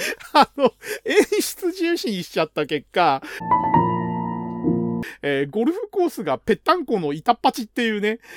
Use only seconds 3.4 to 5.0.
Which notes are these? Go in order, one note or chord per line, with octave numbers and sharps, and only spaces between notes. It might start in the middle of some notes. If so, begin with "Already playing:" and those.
Already playing: A#2 F3 A#3 A5
B5
A5
A#2 F3 A#3 A#5
A#2 F3 A#3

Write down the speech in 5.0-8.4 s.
えー、ゴルフコースがぺったんこの板っ端っていうね、